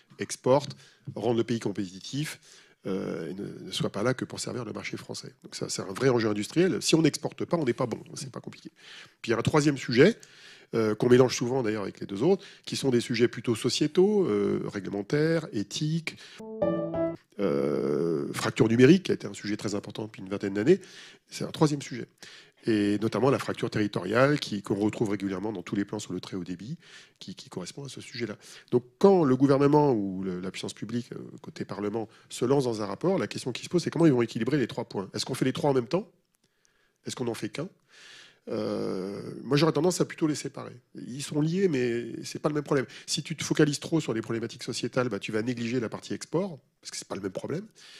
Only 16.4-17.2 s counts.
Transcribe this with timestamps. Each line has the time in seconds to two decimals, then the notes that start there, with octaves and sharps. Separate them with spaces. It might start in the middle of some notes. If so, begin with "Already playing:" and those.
Already playing: A3
16.62 E3 D5
16.94 E4